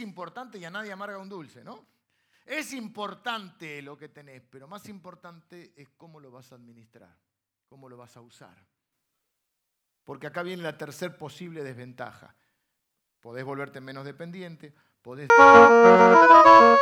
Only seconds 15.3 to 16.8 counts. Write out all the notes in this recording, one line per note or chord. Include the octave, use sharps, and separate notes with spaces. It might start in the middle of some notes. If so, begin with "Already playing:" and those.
Already playing: A#4
C#4
A#3
A#3
F#3
A#3 A#4
E4 A#4
B4
E4 D#5
E4 C#5
A#3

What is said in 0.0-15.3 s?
importante y a nadie amarga un dulce, ¿no? Es importante lo que tenés, pero más importante es cómo lo vas a administrar, cómo lo vas a usar. Porque acá viene la tercer posible desventaja. Podés volverte menos dependiente, podés